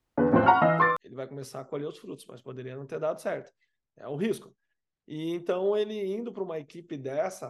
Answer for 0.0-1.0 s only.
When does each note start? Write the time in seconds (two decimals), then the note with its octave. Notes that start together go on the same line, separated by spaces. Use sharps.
0.17 E2 D3 B4
0.32 A1 F2 C4 C5 F#6
0.46 F#5 A#5 B5 C#6 F6
0.61 E3 D#5 F5 E6
0.79 B4 C6 D6 A6